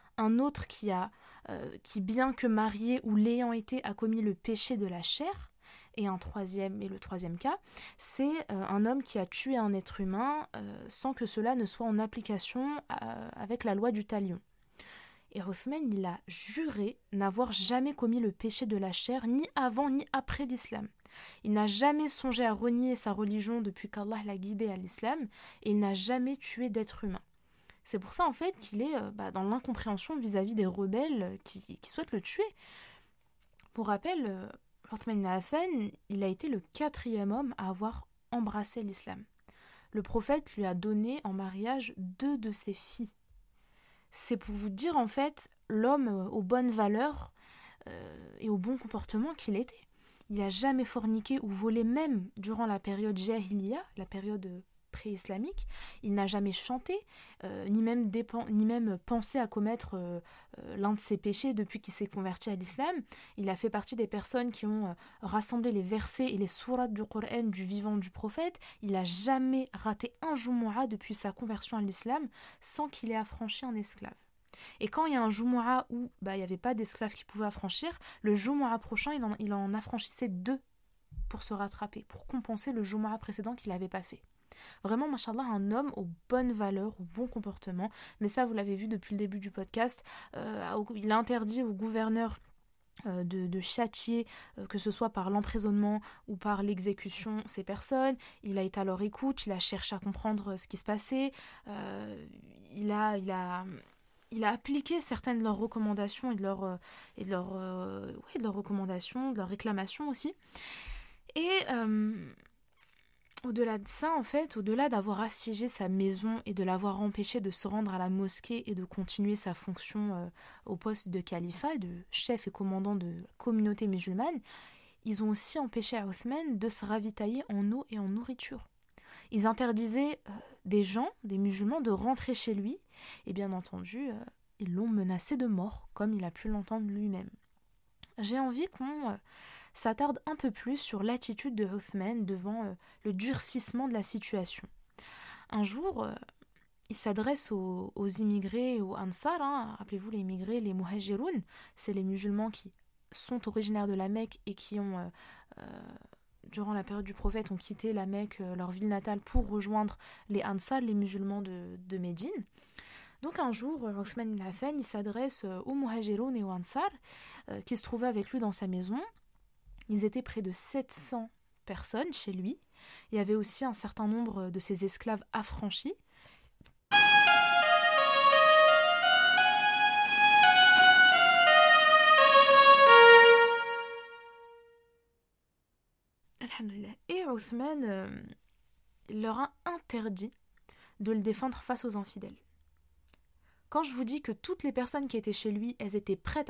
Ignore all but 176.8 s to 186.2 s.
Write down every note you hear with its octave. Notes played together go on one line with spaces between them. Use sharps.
G#5
F5
D#5
C#5
D#5
F5
F#5
G#5
G#5
F#5
F#5
F5
D#5
C#5
C#5
A#4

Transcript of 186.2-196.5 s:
Et Uthman euh, leur a interdit de le défendre face aux infidèles. Quand je vous dis que toutes les personnes qui étaient chez lui, elles étaient prêtes